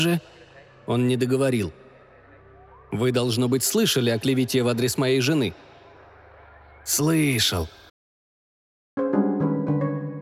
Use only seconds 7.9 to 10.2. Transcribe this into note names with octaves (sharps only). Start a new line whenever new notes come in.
C#4 G#4 C5
G3 G#3 C#4 D4 F#4 G#4
D#3 C#4 B4
D3 B4
C#5